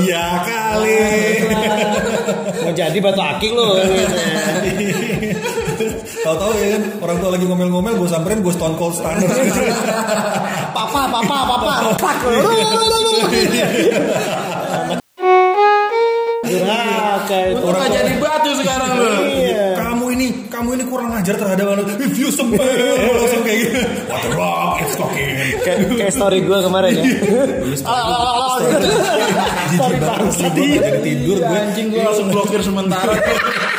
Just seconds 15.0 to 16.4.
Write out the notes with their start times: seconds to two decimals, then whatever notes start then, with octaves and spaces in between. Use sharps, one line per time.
15.20 F#4
15.55 G#4
15.91 A#4